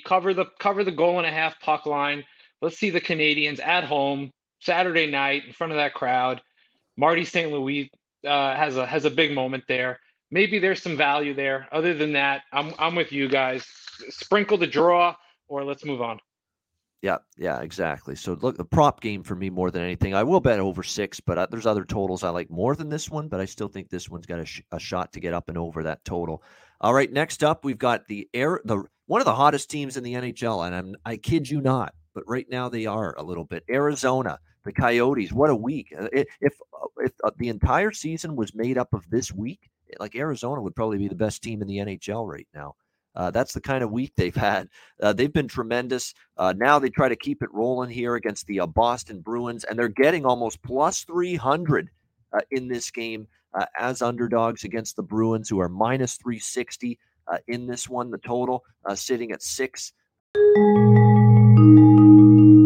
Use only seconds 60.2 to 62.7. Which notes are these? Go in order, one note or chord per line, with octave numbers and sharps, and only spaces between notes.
G#4
G#3
A#2
G#3
A#2
A#2
D#4
G#3
D#4
A#2
D#4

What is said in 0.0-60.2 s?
Cover the cover the goal and a half puck line. Let's see the Canadiens at home Saturday night in front of that crowd. Marty St. Louis uh, has a has a big moment there. Maybe there's some value there. Other than that, I'm I'm with you guys. Sprinkle the draw, or let's move on. Yeah, yeah, exactly. So look, the prop game for me more than anything. I will bet over six, but uh, there's other totals I like more than this one. But I still think this one's got a, sh- a shot to get up and over that total. All right, next up we've got the air the one of the hottest teams in the NHL, and I'm I kid you not, but right now they are a little bit. Arizona the Coyotes. What a week! Uh, if if, uh, if uh, the entire season was made up of this week, like Arizona would probably be the best team in the NHL right now. Uh, that's the kind of week they've had. Uh, they've been tremendous. Uh, now they try to keep it rolling here against the Boston Bruins, and they're getting almost plus 300 in this game as underdogs against the Bruins, who are minus 360. uh, in this one. The total sitting at six,